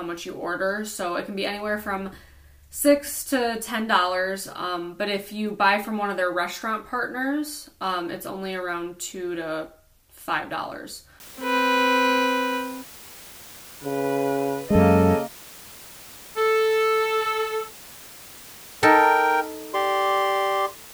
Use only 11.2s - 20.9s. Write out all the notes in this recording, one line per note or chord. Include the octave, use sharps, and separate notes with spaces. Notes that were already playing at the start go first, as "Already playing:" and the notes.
C4 B4
C#3 B4
F#2 C#3 G#3 A#3 A4 D#5
A4
D#4 A4 A#4 G5
G4 D5 C6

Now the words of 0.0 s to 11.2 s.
much you order. So it can be anywhere from six to ten dollars. Um, but if you buy from one of their restaurant partners, um, it's only around two to five dollars.